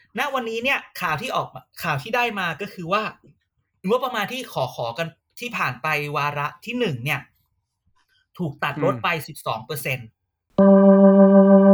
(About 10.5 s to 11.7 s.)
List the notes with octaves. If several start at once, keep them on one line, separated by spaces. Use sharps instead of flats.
G3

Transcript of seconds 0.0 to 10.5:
ณวันนี้เนี่ยข่าวที่ออกมาข่าวที่ได้มาก็คือว่างบประมาณที่ขอขอกันที่ผ่านไปวาระที่หนึ่งเนี่ยถูกตัดลดไปสิบสองเปอร์เซ็น